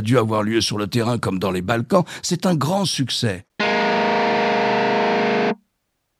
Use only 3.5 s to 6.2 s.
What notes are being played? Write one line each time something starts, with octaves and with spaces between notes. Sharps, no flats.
G#3 A#3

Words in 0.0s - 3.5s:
dû avoir lieu sur le terrain comme dans les Balkans, c'est un grand succès.